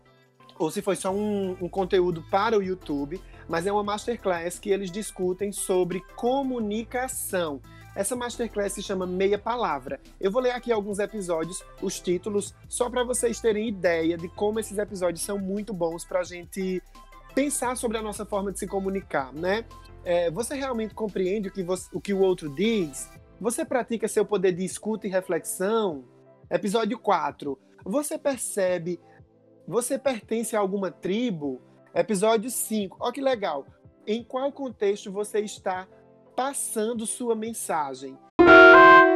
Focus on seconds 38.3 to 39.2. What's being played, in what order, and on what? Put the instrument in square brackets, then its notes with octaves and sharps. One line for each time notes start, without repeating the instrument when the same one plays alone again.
[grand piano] F4
[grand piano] E4 F#4 [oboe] A#4
[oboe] C5